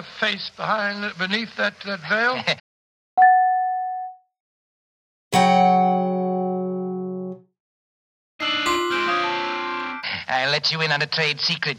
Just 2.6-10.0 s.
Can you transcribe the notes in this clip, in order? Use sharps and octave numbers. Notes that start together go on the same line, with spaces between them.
F#5 A6
C#3 F#3 F#5 G5
D4 D#4 D#5 E6 F#6 C7 F#7
F4 D6 B6
G#3 C4 F6 G6 D7
C4 C#5 F5 D#6 G6
A5